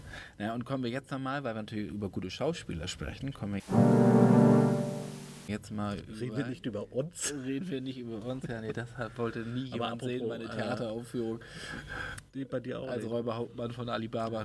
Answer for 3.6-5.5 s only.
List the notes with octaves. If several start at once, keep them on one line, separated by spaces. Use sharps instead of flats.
B2 D3 F#3 G3 A3 A#3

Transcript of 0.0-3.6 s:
Naja, und kommen wir jetzt nochmal, weil wir natürlich über gute Schauspieler sprechen, kommen wir